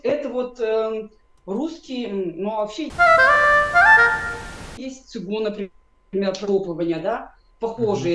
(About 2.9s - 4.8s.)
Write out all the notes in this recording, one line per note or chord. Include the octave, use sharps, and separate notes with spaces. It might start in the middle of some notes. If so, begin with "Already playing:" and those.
F5
E5
C5
D5
F5
G5
A5
A#4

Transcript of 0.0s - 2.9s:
это вот э, русские, ну, вообще